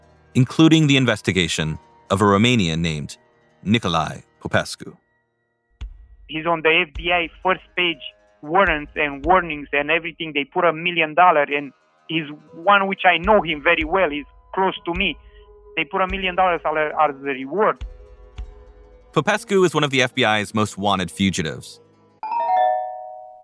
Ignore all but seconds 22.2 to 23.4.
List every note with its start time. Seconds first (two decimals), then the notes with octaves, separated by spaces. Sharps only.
22.23 A5
22.31 A#5
22.40 E5
22.48 F#5
22.57 D#5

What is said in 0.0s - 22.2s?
including the investigation of a Romanian named Nicolae Popescu. He's on the FBI first page warrants and warnings and everything. They put a million dollar and he's one which I know him very well. He's close to me. They put a million dollars as the reward. Popescu is one of the FBI's most wanted fugitives.